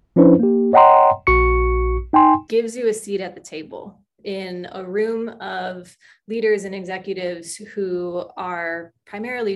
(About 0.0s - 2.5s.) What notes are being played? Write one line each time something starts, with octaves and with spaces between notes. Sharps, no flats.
F3 C#4 D4 E4 B4 C5
A#3 G4
C#5 D#5 F#5 G5 A#5 C6
A#1 F#4 C#6 C#7
D#4 G5 G#5 C6